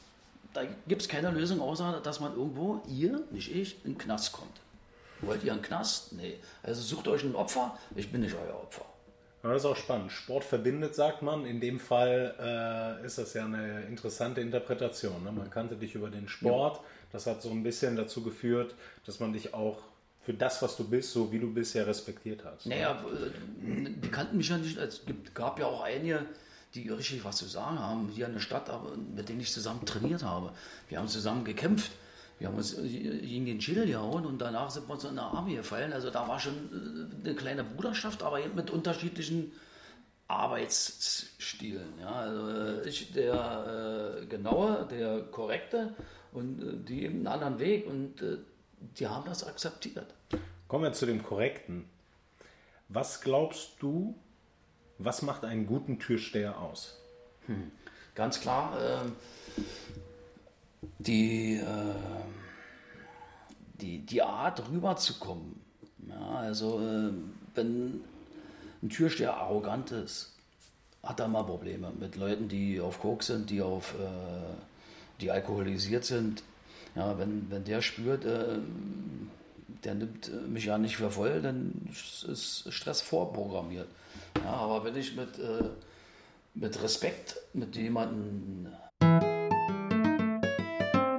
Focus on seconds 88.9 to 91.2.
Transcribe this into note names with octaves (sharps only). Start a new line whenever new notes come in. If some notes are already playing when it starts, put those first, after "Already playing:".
E3
G#4
A5
G3
A3
D#4
A3
C#5
E4
D5
C4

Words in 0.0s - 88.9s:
da gibt es keine Lösung, außer dass man irgendwo, ihr, nicht ich, in den Knast kommt. Wollt ihr einen Knast? Nee. Also sucht euch ein Opfer. Ich bin nicht euer Opfer. Aber das ist auch spannend. Sport verbindet, sagt man. In dem Fall äh, ist das ja eine interessante Interpretation. Ne? Man kannte dich über den Sport. Ja. Das hat so ein bisschen dazu geführt, dass man dich auch für das, was du bist, so wie du bist, ja respektiert hast. Naja, die kannten mich ja nicht. Es gab ja auch einige, die richtig was zu sagen haben hier in der Stadt, aber mit denen ich zusammen trainiert habe. Wir haben zusammen gekämpft. Wir haben uns gegen den Schädel gehauen und danach sind wir uns in der Arme gefallen. Also da war schon äh, eine kleine Bruderschaft, aber eben mit unterschiedlichen Arbeitsstilen. Ja, also äh, ich der äh, genaue, der korrekte und äh, die eben einen anderen Weg. Und äh, die haben das akzeptiert. Kommen wir zu dem Korrekten. Was glaubst du, was macht einen guten Türsteher aus? Hm. Ganz klar, äh, die, äh, die, die Art rüberzukommen. Ja, also, äh, wenn ein Türsteher arrogant ist, hat er mal Probleme mit Leuten, die auf Koks sind, die, auf, äh, die alkoholisiert sind, ja, wenn, wenn der spürt, äh, der nimmt mich ja nicht für voll, dann ist Stress vorprogrammiert. Ja, aber wenn ich mit, äh, mit Respekt mit jemandem